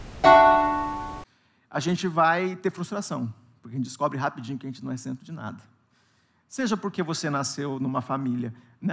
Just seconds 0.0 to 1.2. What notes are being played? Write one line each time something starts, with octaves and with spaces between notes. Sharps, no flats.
D4 F#4 E5 F#5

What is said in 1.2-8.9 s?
a gente vai ter frustração, porque a gente descobre rapidinho que a gente não é centro de nada. Seja porque você nasceu numa família, né?